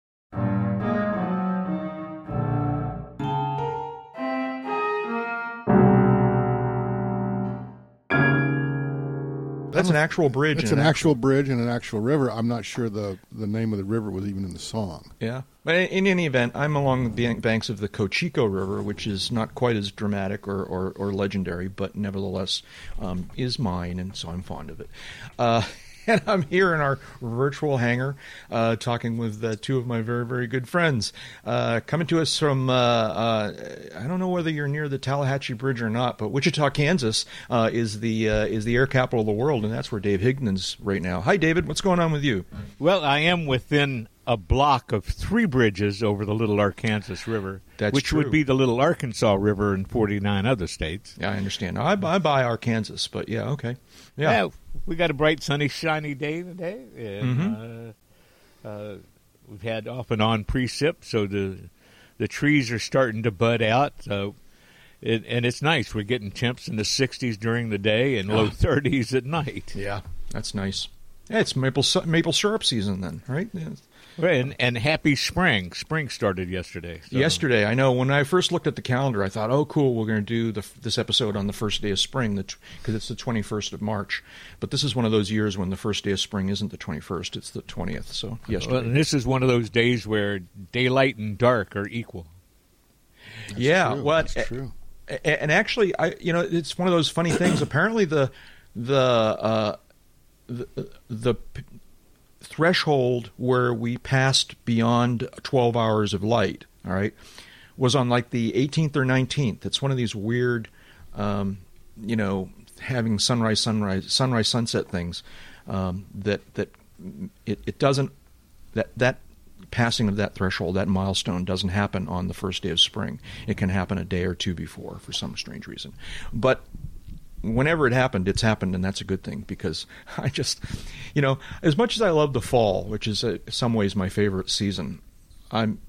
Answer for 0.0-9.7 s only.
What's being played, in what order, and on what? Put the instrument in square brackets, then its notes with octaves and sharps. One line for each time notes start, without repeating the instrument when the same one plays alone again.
[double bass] G2 A#2
G#3 A#3
F3 F#3
D#3
A#1 D3
[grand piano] C#3 [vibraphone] G5 A5
[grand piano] A#4
[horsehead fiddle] C4 E5
G#4 A#5
A#3
[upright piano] E1 C2
[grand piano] D#2 C#3 F6 G#6 D7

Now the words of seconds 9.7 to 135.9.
That's an actual bridge. It's and an actual bridge and an actual river. I'm not sure the the name of the river was even in the song. Yeah, but in, any event, I'm along the banks of the Cocheco River, which is not quite as dramatic or, or, or legendary, but nevertheless um, is mine, and so I'm fond of it. Uh, and I'm here in our virtual hangar, uh, talking with uh, two of my very, very good friends, uh, coming to us from. Uh, uh, I don't know whether you're near the Tallahatchie Bridge or not, but Wichita, Kansas, uh, is the is the air capital of the world, and that's where Dave Higdon's right now. Hi, David. What's going on with you? Well, I am within a block of three bridges over the Little Arkansas River, That's which true. would be the Little Arkansas River in 49 other states. Yeah, I understand. I, I buy Arkansas, but yeah, okay. Yeah. we got a bright, sunny, shiny day today, and Mm-hmm. uh, uh, we've had off and on precip, so the the trees are starting to bud out. So, it, and it's nice. We're getting temps in the 60s during the day and low 30s at night. Yeah, that's nice. Yeah, it's maple maple syrup season then, right? Yeah. And, and happy spring. Spring started yesterday. so- Yesterday, I know when I first looked at the calendar, I thought, "Oh, cool, we're going to do the, this episode on the first day of spring, because it's the 21st of March." But this is one of those years when the first day of spring isn't the 21st; it's the 20th. So yesterday, Well, and this is one of those days where daylight and dark are equal. yeah, True, well, that's true. and actually, I you know, it's one of those funny things. Apparently, the the uh, the, the p- threshold where we passed beyond 12 hours of light, all right, was on like the 18th or 19th. It's one of these weird, um, you know, having sunrise, sunrise, sunrise, sunset things um, that that it, it doesn't that that passing of that threshold, that milestone, doesn't happen on the first day of spring. It can happen a day or two before for some strange reason. But whenever it happened, it's happened, and that's a good thing because I just, you know, as much as I love the fall, which is uh some ways my favorite season, I'm